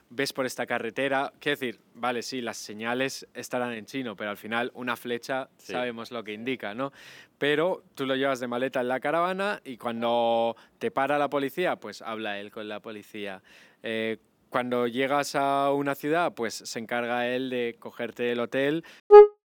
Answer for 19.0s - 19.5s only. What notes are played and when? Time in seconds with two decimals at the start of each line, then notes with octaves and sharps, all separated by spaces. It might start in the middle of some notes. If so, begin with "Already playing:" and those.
19.13 G#4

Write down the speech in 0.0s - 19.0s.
ves por esta carretera. Quiero decir, vale, sí, las señales estarán en chino, pero al final una flecha Sí. sabemos lo que indica, ¿no? Pero tú lo llevas de maleta en la caravana y cuando te para la policía, pues habla él con la policía. Eh, cuando llegas a una ciudad, pues se encarga él de cogerte el hotel